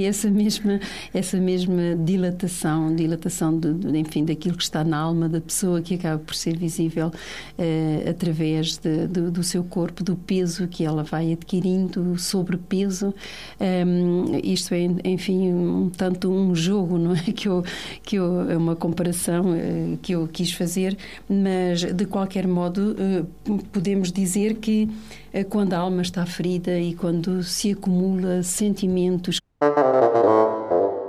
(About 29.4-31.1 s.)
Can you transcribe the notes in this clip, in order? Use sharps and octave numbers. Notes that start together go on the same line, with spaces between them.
D3
D3
C3
C3
A#2
A#2
G2
A2
F2
G2